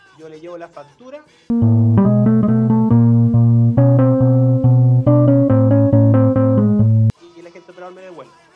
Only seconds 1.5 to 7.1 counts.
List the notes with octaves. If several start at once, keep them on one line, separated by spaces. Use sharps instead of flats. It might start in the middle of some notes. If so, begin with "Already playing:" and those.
Already playing: A#3
A2
G3
B2 G#3
A3
G#3
B2 A3
A3
A#2 A#3
A#2
B2 C#4
C4
B2
B2
B2 D4
C#4
A2 C4
C#4
A2 C#4
C4
A2 C4
G#3
A2